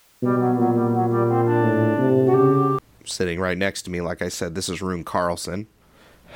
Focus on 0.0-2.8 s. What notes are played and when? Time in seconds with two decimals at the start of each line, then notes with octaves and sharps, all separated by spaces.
0.22 B2 G3
0.39 F#3
0.58 A#2 F#3
0.74 G3
0.93 F#3
1.10 G3
1.28 C4
1.45 D4
1.63 A2
1.98 C3
2.26 F#4
2.33 C#3 G4